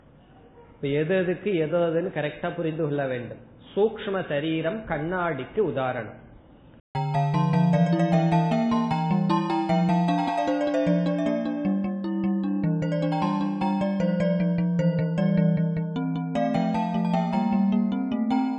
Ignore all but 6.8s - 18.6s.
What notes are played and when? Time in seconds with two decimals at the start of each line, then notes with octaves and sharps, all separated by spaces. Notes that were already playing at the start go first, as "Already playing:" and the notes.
6.95 D3 G5 A#5
7.14 D3 F5 A5
7.34 F3 A5 C6
7.53 F3 F5 A5
7.73 E3 D5 F5
7.86 D5
7.93 E4
7.99 D5 F5
8.12 E3 E5 G5
8.32 E3 F5 A5
8.51 A#3 E5 G5
8.71 E3 A5 C6
8.91 E3 G5 A#5
9.11 G3
9.30 E4 A5 C6
9.50 E4 G5 A#5
9.69 F3 E5 G5
9.89 F3 F5 A5
10.08 D4 F5 A5
10.18 G5 A#5
10.27 D4 F5 A5
10.37 D5 F5
10.47 D4 C5
10.61 D5
10.67 D4
10.74 C5 E5
10.86 F3 D5
11.06 D4 D5
11.18 E5
11.26 A#3 D5
11.45 D4
11.65 G3
11.84 G3
12.04 E4
12.24 G3
12.43 D4
12.64 E3
12.82 E3 C5
12.92 D5
13.02 D4 D5
13.12 G5 A#5
13.22 G3 A5 C6
13.41 D4
13.61 G3 G5 A#5
13.81 G3 D5
14.00 F3 C5
14.20 F3 D5
14.40 F3
14.58 F3
14.79 E3 C5
14.99 E3
15.18 G3 D5
15.37 E3
15.57 E3
15.77 E3
15.96 C4
16.16 C4
16.35 A3 D5 F5
16.54 F3 E5 G5
16.74 F3 F5 A5
16.94 A3
17.05 A5
17.13 A#3 E5 G5
17.33 G3 G5 A#5
17.53 G3
17.72 A#3
17.92 C4
18.12 A3
18.30 C4 G5 A#5